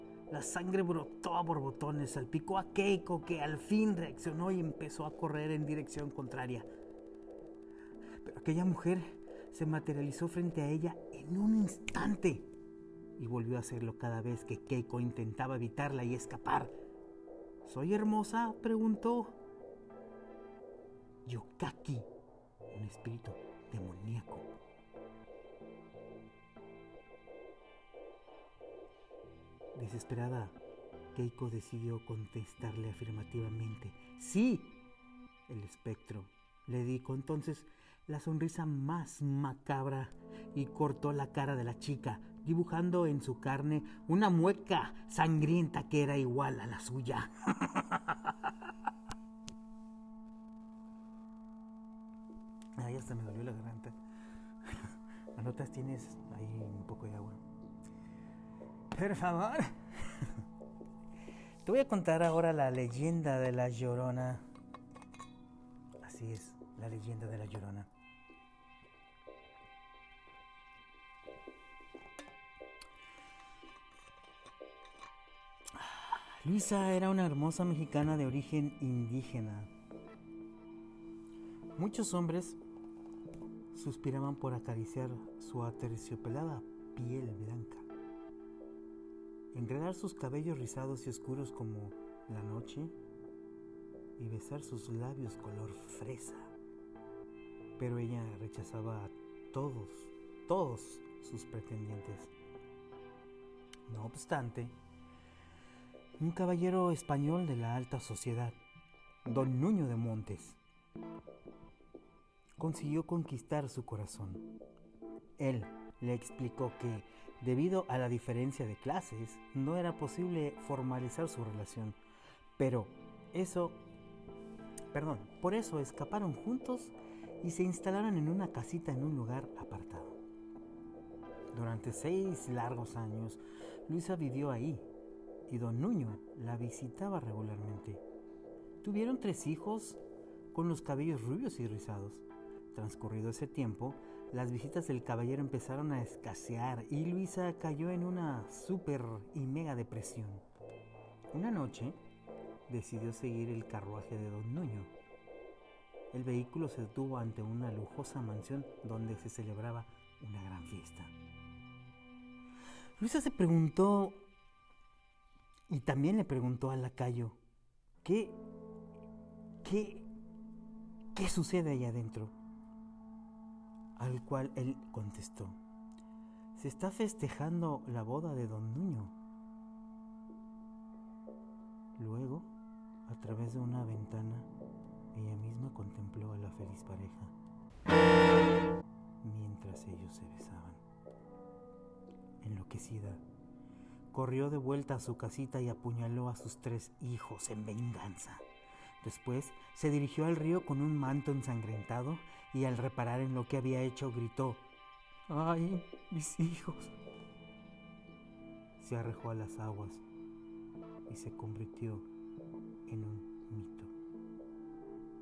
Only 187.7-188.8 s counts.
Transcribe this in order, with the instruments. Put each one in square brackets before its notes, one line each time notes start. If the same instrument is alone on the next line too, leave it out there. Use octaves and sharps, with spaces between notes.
[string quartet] F2 E3 D4 A#4